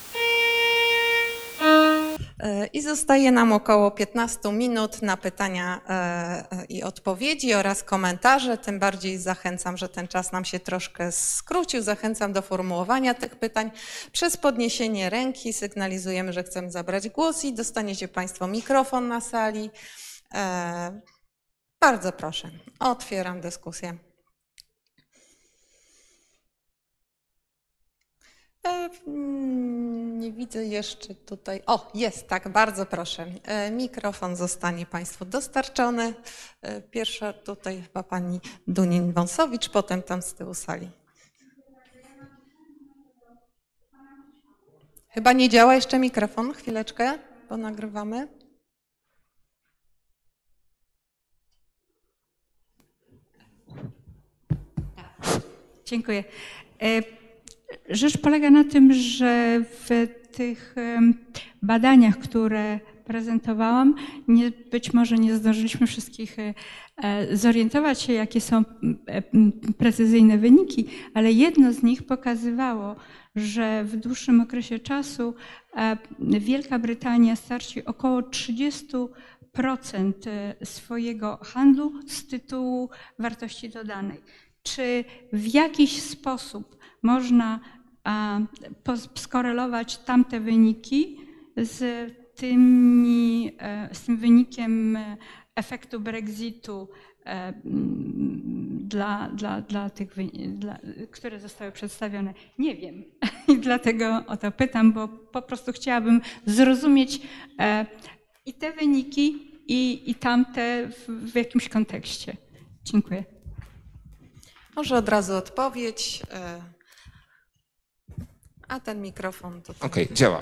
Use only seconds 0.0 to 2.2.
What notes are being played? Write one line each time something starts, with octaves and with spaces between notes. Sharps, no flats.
A#4
D#4